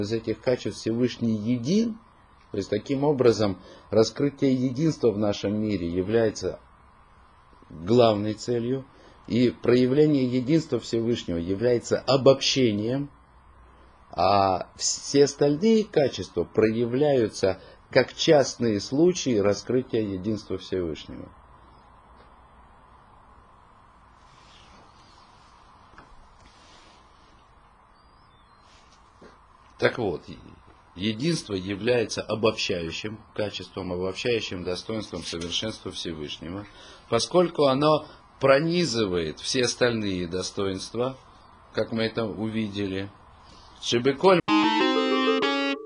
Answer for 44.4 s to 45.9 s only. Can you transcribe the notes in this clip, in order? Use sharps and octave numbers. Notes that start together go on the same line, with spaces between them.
G#3 D#4
A3 E4
C4 F#4
A4
G#4
A4
C#4 G#4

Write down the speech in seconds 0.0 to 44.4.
из этих качеств Всевышний един, то есть таким образом раскрытие единства в нашем мире является главной целью, и проявление единства Всевышнего является обобщением, а все остальные качества проявляются как частные случаи раскрытия единства Всевышнего. Так вот, единство является обобщающим качеством, обобщающим достоинством совершенства Всевышнего, поскольку оно пронизывает все остальные достоинства, как мы это увидели. Шебеколь